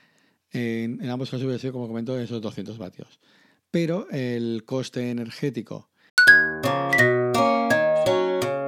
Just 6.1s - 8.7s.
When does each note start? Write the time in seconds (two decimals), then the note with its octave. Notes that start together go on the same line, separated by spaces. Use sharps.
6.18 F#6
6.27 D#2 G#6
6.63 C#3 F3 A#3
6.93 B6
6.98 B2 A#6
7.34 A#3 C#4
7.70 D#3 G#6
8.06 F#3 C#4
8.42 C#3